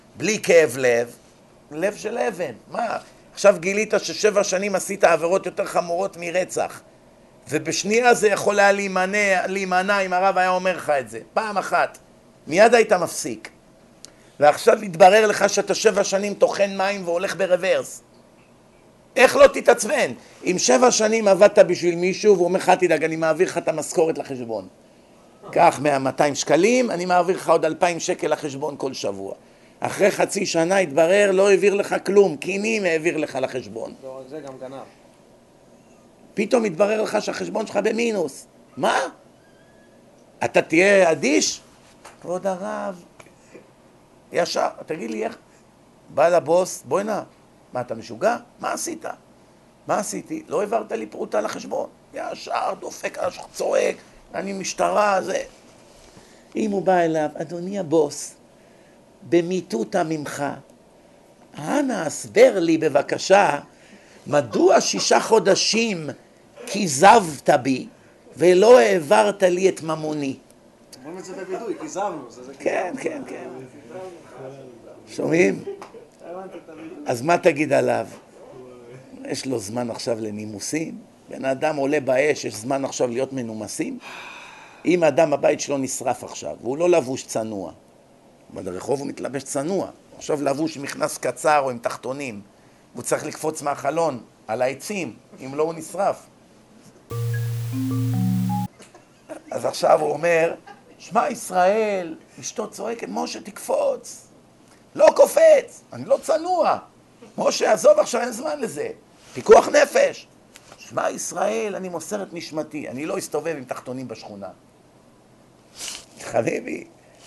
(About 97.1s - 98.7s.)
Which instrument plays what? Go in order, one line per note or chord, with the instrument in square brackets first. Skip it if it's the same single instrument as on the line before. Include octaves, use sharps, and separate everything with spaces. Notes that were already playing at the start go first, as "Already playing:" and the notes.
[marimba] A#2
G#6
C4
A#2
F#3
G#5